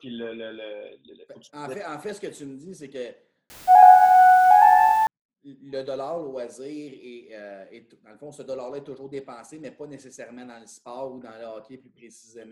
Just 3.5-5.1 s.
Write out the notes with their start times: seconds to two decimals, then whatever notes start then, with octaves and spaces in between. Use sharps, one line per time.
3.67 F#5
3.75 G#5
3.83 F#5
4.51 G#5
4.62 A5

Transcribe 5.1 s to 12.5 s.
le dollar loisir est, euh, est- dans le fond, ce dollar-là est toujours dépensé, mais pas nécessairement dans le sport ou dans le hockey plus précisément.